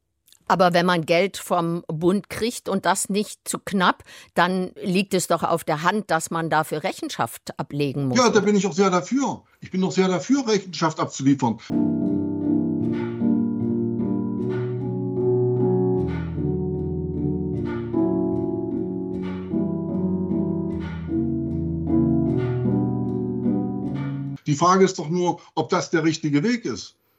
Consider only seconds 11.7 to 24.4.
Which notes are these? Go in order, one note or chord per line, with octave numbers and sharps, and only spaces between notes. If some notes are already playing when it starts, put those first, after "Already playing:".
Already playing: G2 E3 A#3 D4
G2
E3 A#3 D4
A#2
G3 A#3 D4
A#2
G3 A#3 D4
B2
F#3 C#4
B2
F#3 C#4
E2
D3 F#3
E2
D3 F#3
A#2
F#3 C#4 E4
A#2
F#3 C#4 E4
F#2
E3 G3
F#2
E3 G3
E2
C#3 E3 A#3 E4
E2
C#3 E3 A#3 E4
B2
G3 B3 D4
B2
G3 B3 D4
C#3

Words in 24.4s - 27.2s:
Die Frage ist doch nur, ob das der richtige Weg ist.